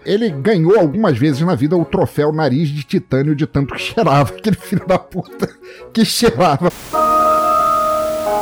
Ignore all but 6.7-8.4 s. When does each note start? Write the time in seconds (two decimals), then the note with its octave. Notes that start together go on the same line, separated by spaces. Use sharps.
6.93 A#3 D#4 D#5
7.20 F5
7.26 E5
7.59 F5
8.26 G#3 F#5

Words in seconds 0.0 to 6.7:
ele ganhou algumas vezes na vida o troféu nariz de titânio de tanto que cheirava, aquele filho da puta que cheirava